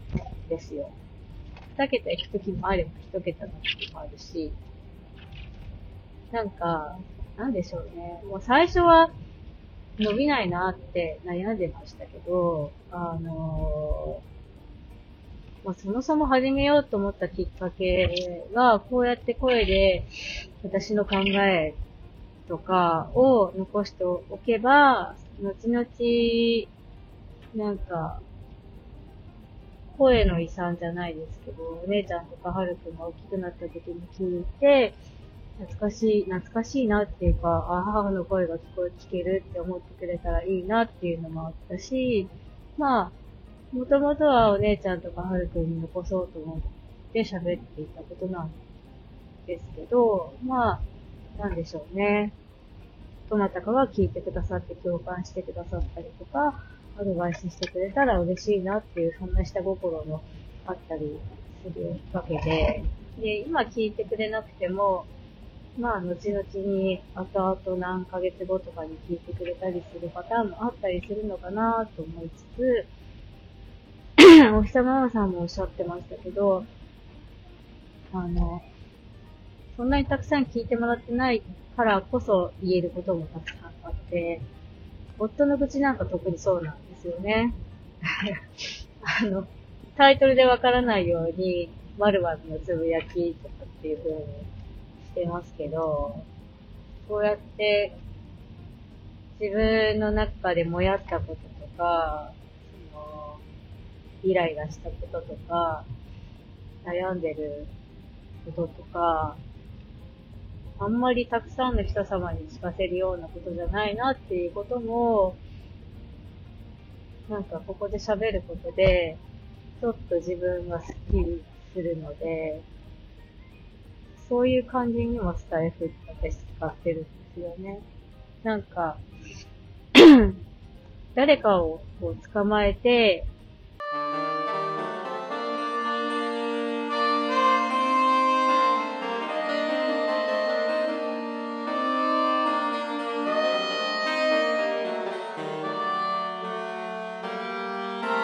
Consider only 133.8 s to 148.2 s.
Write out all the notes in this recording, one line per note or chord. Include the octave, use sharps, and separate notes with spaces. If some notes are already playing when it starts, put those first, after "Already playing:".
Already playing: D5
D3
D#3
A3
D#3 G3
F#3 A3
A3 C4
A#3 D4 D5
A#3 D4
A#3 D4
A#3 D4
A#3 D4 D5
C5
C4 D#4 C5
A#3 D4
A3 C4
G3 A#3
D#4
A#3 D4 D#5
A#3 D4
C4 D#4
A#3 D4
A3 C4
A3 C4
A#3 D4
C4 D#4
A#3 D4
C4 D#4 D5
A#3 D4
A#3 D4
A#3 D4
F#3 A3 D#5
C4
G3 A#3
D4
A3 C4
C4 D#4
A#3 D4
G3 A#3
F#3 A3
G3
F#3 A3
D#3 G3
F#3 A3 D5
F#3 A3
G3 A#3
A3 C4 A#4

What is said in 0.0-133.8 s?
ですよ。二桁行くときもあれば一桁の時もあるし、なんか、なんでしょうね。もう最初は伸びないなって悩んでましたけど、あのーまあ、そもそも始めようと思ったきっかけが、こうやって声で私の考えとかを残しておけば、後々、なんか、声の遺産じゃないですけど、お姉ちゃんとかはるくんが大きくなった時に聞いて、懐かしい、懐かしいなっていうか、あ母の声が聞こえ、聞けるって思ってくれたらいいなっていうのもあったし、まあ、もともとはお姉ちゃんとかはるくんに残そうと思って喋っていたことなんですけど、まあ、なんでしょうね。どなたかが聞いてくださって共感してくださったりとか、アドバイスしてくれたら嬉しいなっていう、そんな下心もあったりするわけで、で、今聞いてくれなくても、まあ、後々に、後々何ヶ月後とかに聞いてくれたりするパターンもあったりするのかなと思いつつ、おひさままさんもおっしゃってましたけど、あの、そんなにたくさん聞いてもらってないからこそ言えることもたくさんあって、夫の愚痴なんか特にそうなんですよね。あの、タイトルでわからないように、〇〇のつぶやきとかっていう風にしてますけど、こうやって自分の中でもやったこととか、イライラしたこととか、悩んでることとか、あんまりたくさんの人様に聞かせるようなことじゃないなっていうことも、なんかここで喋ることで、ちょっと自分がスッキリするので、そういう感じにもスタイフって私使ってるんですよね。なんか誰かをこう捕まえて、